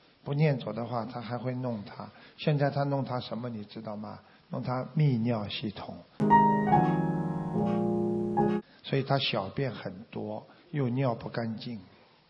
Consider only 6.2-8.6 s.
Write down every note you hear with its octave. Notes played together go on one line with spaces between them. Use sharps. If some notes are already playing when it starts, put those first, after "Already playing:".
Already playing: C3 D#3 G#3
A#5
F#5
F2 D#3 F#3 G#5
A#2 F3 G#3
F3 G#3 G#5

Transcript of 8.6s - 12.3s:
所以他小便很多，又尿不干净。